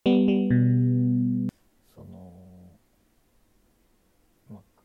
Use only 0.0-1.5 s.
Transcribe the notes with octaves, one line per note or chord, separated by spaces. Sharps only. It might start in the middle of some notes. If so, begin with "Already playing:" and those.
G3 B3
G3
B2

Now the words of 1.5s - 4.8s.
その、まあ、